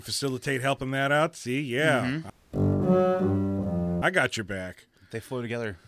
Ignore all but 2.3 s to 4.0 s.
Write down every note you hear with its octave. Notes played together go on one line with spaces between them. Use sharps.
G1
F#3
G2
F2